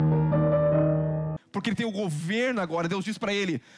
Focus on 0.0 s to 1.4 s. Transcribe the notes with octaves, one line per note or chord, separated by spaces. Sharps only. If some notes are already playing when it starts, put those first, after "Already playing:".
Already playing: D#2
A#4
D#2 D5
D5
D#3 D#5